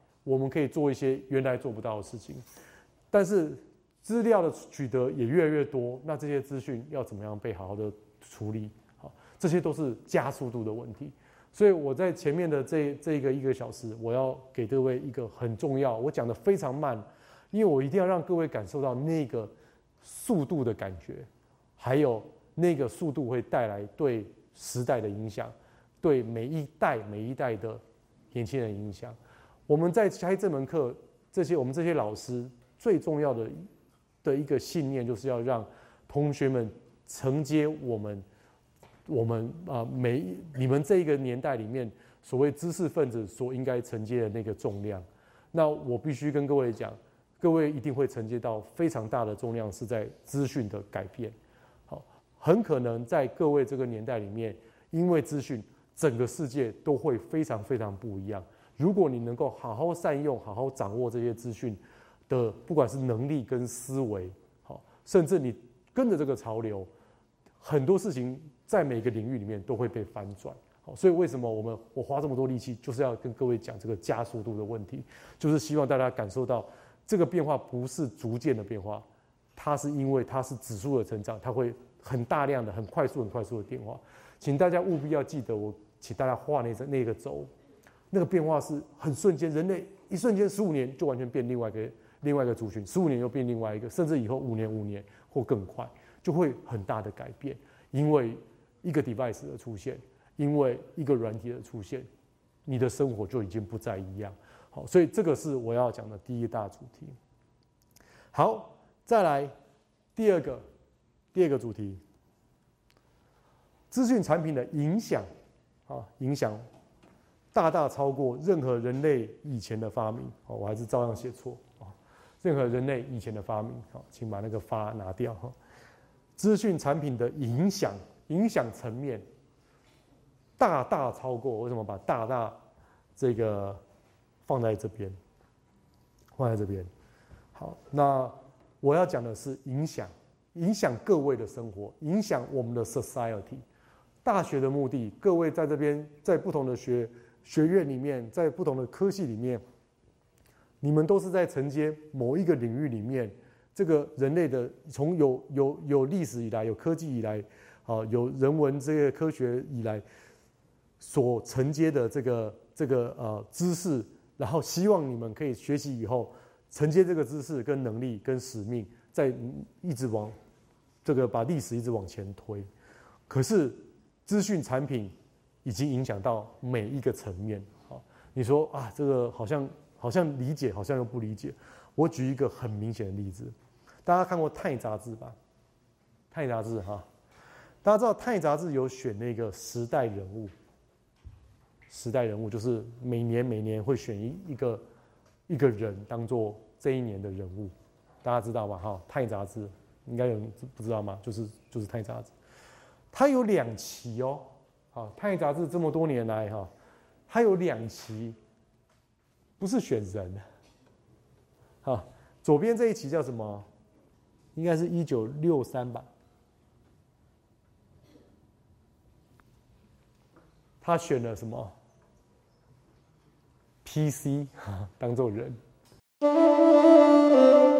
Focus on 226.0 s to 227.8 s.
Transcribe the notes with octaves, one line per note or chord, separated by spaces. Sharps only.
D4
E4
D4
E4
D4
E4
D4
D4
C4
D4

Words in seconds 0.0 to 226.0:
我们可以做一些原来做不到的事情。但是资料的取得也越来越多，那这些资讯要怎么样被好好的处理？好，这些都是加速度的问题。所以我在前面的这这一个一个小时，我要给各位一个很重要，我讲的非常慢。因为我一定要让各位感受到那个速度的感觉，还有那个速度会带来对时代的影响，对每一代每一代的年轻人影响。我们在开这门课，这些我们这些老师最重要的的一个信念，就是要让同学们承接我们我们啊每你们这一个年代里面所谓知识分子所应该承接的那个重量。那我必须跟各位讲。各位一定会承接到非常大的重量，是在资讯的改变。好，很可能在各位这个年代里面，因为资讯，整个世界都会非常非常不一样。如果你能够好好善用、好好掌握这些资讯的，不管是能力跟思维，好，甚至你跟着这个潮流，很多事情在每个领域里面都会被翻转。好，所以为什么我们我花这么多力气，就是要跟各位讲这个加速度的问题，就是希望大家感受到。这个变化不是逐渐的变化，它是因为它是指数的成长，它会很大量的、很快速、很快速的变化。请大家务必要记得，我请大家画那个那个轴，那个变化是很瞬间，人类一瞬间十五年就完全变另外一个另外一个族群，十五年又变另外一个，甚至以后五年五年或更快，就会很大的改变。因为 一个 device 的出现，因为一个软体的出现，你的生活就已经不再一样。好，所以这个是我要讲的第一大主题。好，再来第二个，第二个主题，资讯产品的影响啊，影响大大超过任何人类以前的发明。哦，我还是照样写错，任何人类以前的发明。好，请把那个“发”拿掉哈。资讯产品的影响，影响层面大大超过。为什么把“大大”这个？放在这边，放在这边。好，那我要讲的是影响，影响各位的生活，影响我们的 society。大学的目的，各位在这边，在不同的学学院里面，在不同的科系里面，你们都是在承接某一个领域里面，这个人类的从有有有历史以来，有科技以来，啊，有人文这个科学以来，所承接的这个这个呃知识。然后希望你们可以学习以后承接这个知识跟能力跟使命，在一直往这个把历史一直往前推。可是资讯产品已经影响到每一个层面。好，你说啊，这个好像好像理解，好像又不理解。我举一个很明显的例子，大家看过《泰》杂志吧？《泰》杂志哈，大家知道《泰》杂志有选那个时代人物。时代人物就是每年每年会选一一个一个人当做这一年的人物，大家知道吧？哈，《泰》杂志应该有人不知道吗？就是就是《泰》杂志，它有两期哦。好，《泰》杂志这么多年来哈，它有两期，不是选人。好，左边这一期叫什么？应该是一九六三吧。他选了什么？PC 哈，当做人